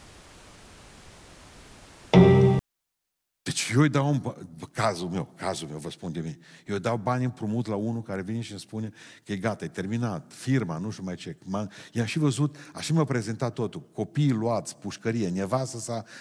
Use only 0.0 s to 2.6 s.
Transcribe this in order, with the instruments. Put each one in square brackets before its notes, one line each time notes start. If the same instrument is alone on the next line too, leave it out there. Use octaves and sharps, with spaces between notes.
[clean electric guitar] C2 G4 [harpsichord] F#2